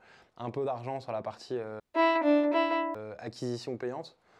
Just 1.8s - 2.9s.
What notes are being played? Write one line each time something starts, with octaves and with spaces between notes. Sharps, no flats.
E4
D4
E4